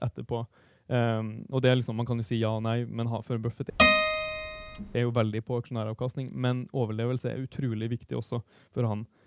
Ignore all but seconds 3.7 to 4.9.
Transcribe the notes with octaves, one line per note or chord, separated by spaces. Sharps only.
D#5 C6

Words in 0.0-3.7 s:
etterpå. Um, og det er liksom, Man kan jo si ja og nei, men for Buffett